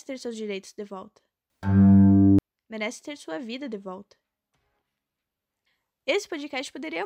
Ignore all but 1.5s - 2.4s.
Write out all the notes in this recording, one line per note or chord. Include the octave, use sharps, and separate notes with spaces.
G2